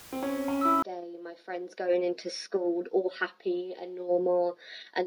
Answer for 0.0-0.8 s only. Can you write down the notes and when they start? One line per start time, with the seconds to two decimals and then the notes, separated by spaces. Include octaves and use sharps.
0.12 C4
0.23 C#4 C#5
0.48 C#4
0.61 E4 E6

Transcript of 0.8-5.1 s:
day my friends going into school all happy and normal, and